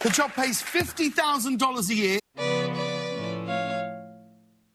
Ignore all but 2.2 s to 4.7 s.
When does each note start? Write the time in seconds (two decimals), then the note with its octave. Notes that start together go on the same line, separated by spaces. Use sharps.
2.39 C#3 F3 B3 B4 D5
2.75 B4 D5
3.11 A2 F3 A3 C#4
3.47 C#5 F5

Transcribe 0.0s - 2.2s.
The job pays $50,000 a year.